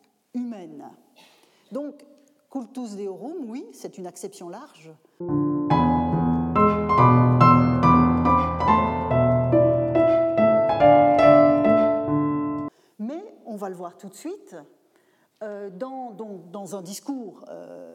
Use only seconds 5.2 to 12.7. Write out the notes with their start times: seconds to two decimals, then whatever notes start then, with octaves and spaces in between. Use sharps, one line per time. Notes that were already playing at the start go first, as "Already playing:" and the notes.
Already playing: F3
5.29 D3
5.70 E2 G#5 B5
6.12 E2
6.56 G#3 C6 E6
6.89 C6
6.98 B2 B5 D6
7.41 E2 C6 E6
7.83 E2 B5 D6
8.25 C4 B5 D6
8.60 B5
8.68 A3 A5 C6
9.10 B2 E5
9.52 E4 D5
9.95 E4 E5
10.38 A3 E5
10.69 G#5
10.80 D3 D5 F5
11.19 E5
11.22 D3 D5
11.64 A3 E5
12.08 D3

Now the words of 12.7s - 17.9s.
mais on va le voir tout de suite, dans, dans, un discours